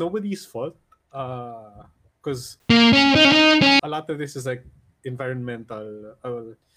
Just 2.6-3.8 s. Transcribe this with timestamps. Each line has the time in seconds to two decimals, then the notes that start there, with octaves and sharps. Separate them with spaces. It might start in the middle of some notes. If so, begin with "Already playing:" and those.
2.70 A#3
2.93 C#4
3.16 D#4
3.25 C#4
3.32 D#4
3.62 C#4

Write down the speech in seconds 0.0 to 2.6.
nobody's fault. Because